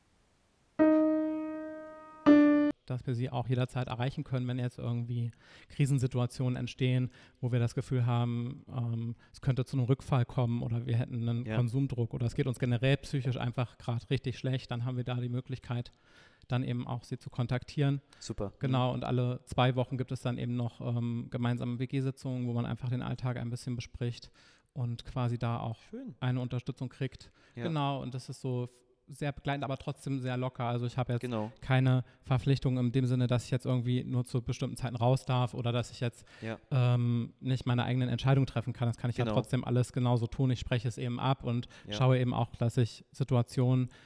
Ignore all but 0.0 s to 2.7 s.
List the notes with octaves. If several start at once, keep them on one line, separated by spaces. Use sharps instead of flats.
D#4
D4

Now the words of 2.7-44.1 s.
das wir sie auch jederzeit erreichen können, wenn jetzt irgendwie Krisensituationen entstehen, wo wir das Gefühl haben, ähm, es könnte zu einem Rückfall kommen oder wir hätten einen Ja. Konsumdruck oder es geht uns generell psychisch einfach gerade richtig schlecht, dann haben wir da die Möglichkeit, dann eben auch sie zu kontaktieren. Super. Genau, und alle zwei Wochen gibt es dann eben noch ähm, gemeinsame WG-Sitzungen, wo man einfach den Alltag ein bisschen bespricht und quasi da auch Schön. eine Unterstützung kriegt. Ja. Genau, und das ist so sehr begleitend, aber trotzdem sehr locker. Also ich habe jetzt Genau. keine Verpflichtung in dem Sinne, dass ich jetzt irgendwie nur zu bestimmten Zeiten raus darf oder dass ich jetzt Ja. ähm, nicht meine eigenen Entscheidungen treffen kann. Das kann ich Genau. ja trotzdem alles genauso tun. Ich spreche es eben ab und Ja. schaue eben auch, dass ich Situationen,